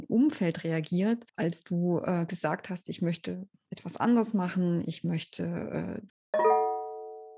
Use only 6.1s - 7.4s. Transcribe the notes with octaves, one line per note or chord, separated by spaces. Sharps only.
D#5
F4
A4
F#5